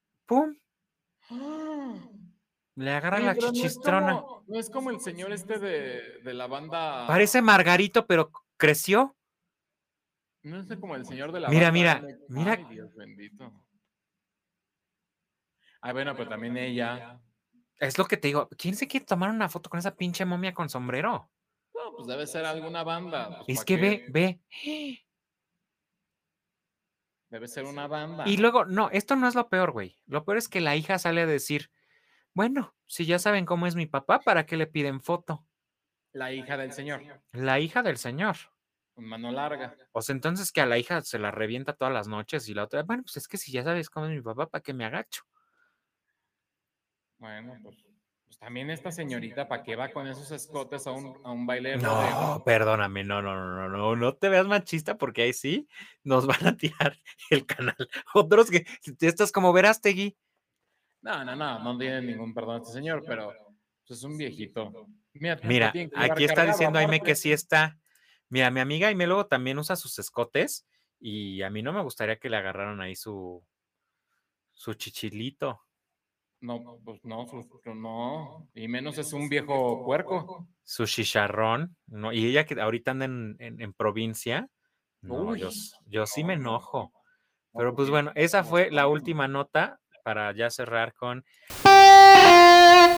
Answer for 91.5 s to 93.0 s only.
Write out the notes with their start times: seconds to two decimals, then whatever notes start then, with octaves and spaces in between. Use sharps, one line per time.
91.66 G4
92.15 F#4
92.25 F4